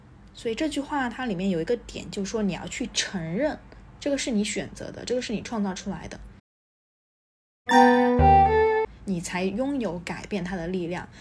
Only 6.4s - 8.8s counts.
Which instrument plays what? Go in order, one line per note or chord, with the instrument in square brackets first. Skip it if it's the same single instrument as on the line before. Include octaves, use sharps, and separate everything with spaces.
[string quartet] B3 [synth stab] G5 A#5 A6
[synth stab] D#2 [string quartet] G4
[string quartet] A4